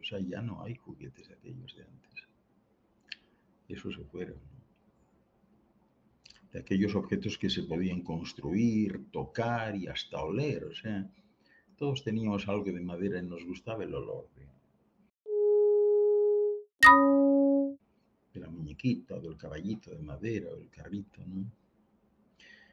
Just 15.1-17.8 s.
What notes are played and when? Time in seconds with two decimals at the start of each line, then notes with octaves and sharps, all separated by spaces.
15.28 G#4
16.83 C#4 B5 D#6 A#6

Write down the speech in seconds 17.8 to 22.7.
la muñequita, o del caballito de madera, o el carrito, ¿no?